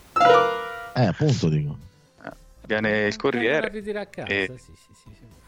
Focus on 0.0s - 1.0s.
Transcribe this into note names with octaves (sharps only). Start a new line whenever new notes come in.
A#4 B4 F5 D6 E6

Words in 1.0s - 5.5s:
Eh, appunto dico. Eh, viene il corriere. a casa, e... sì, sì, sì, sì.